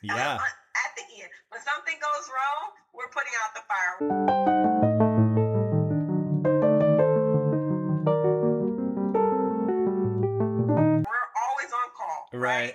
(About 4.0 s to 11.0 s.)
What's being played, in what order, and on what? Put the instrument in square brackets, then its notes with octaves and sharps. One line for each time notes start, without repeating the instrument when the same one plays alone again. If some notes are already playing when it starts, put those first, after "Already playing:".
Already playing: [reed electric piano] D4 A4
[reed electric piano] G3 [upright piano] F#5
[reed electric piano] C5 [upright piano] G5
[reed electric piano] D#4 [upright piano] F#5
[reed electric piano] A3 [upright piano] F#5
[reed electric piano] A2 [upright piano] D#5
[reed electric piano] A3
A2
A4
G3
D#3
D4
F#3
D3
[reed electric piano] D#4 [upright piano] C5
[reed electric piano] A3 [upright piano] D5
[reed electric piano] D#3 [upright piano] D5
[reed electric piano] A4 [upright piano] C5
[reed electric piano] A3
D3
D#4
F#3
D#3
[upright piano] A#4 [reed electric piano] D5
[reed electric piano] F#4
A#3
G3
C4
G3
[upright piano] A4 [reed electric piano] A#4
[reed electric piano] C4
A3
F#4
G3
A2
G4
A3
A#2
[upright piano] D4
[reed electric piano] D#3 [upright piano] D#4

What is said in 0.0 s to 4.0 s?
Yeah. At the end, when something goes wrong, we're putting out the fire.